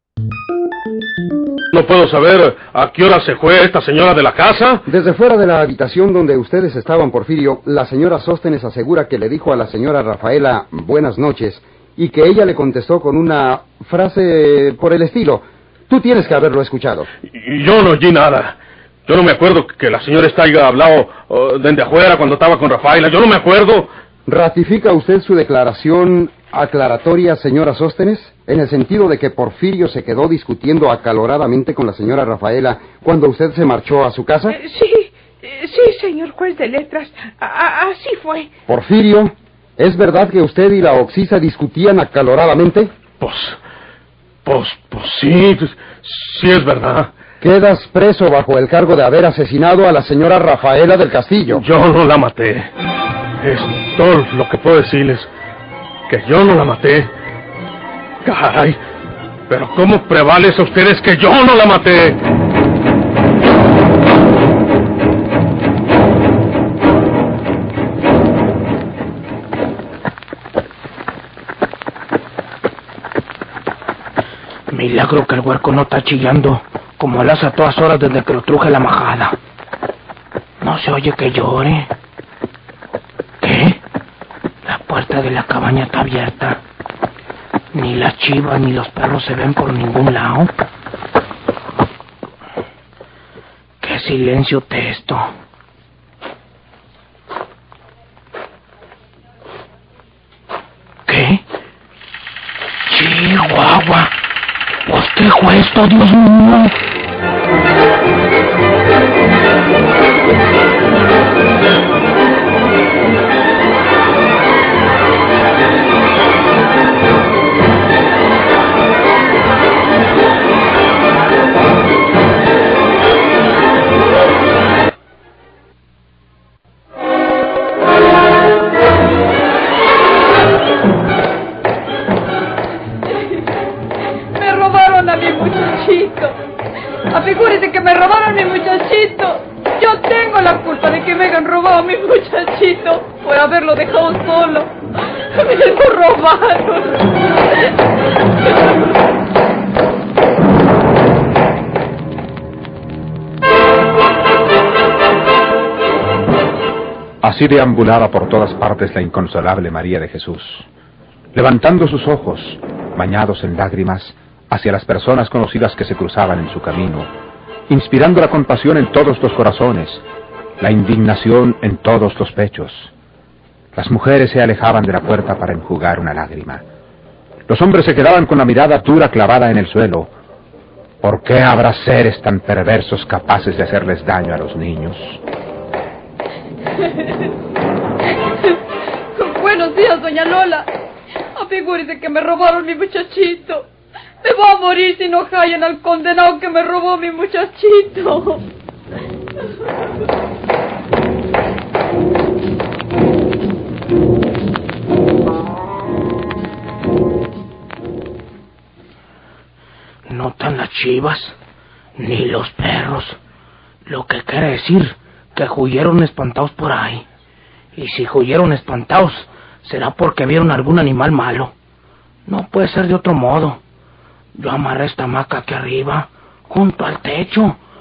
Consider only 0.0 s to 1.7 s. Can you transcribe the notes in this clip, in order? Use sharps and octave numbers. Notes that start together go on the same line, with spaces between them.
A2
D#6
F4
A5
A3
A6
F3
D4
C#4
G6